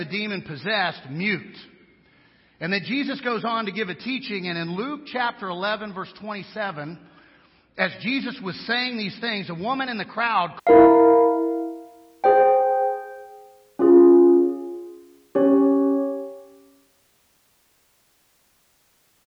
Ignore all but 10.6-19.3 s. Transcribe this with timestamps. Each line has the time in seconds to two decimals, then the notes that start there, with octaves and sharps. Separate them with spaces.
10.67 E4 A#4 F5
12.24 G#4 C5 G5
13.79 C#4 F4 G#4
15.35 C#4 G4 C#5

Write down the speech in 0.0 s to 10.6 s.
demon possessed mute. And then Jesus goes on to give a teaching, and in Luke chapter 11, verse 27, as Jesus was saying these things, a woman in the crowd